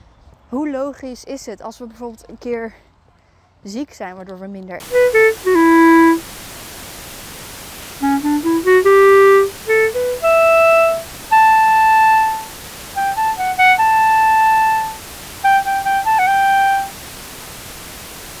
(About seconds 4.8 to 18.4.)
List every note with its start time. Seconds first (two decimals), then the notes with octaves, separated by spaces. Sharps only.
4.93 B4
5.14 A4
5.46 F#4
5.55 E4
8.02 C#4
8.23 D4
8.44 E4
8.64 F#4
8.85 G4
9.67 A4
9.95 B4
10.23 E5
11.32 A5
12.97 G5
13.17 A5
13.38 F#5
13.59 F#5
13.79 A5
15.44 G5
15.65 G5
15.86 G5
16.06 A5
16.19 F#5
16.27 G5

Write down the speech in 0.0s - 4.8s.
hoe logisch is het als we bijvoorbeeld een keer ziek zijn waardoor we minder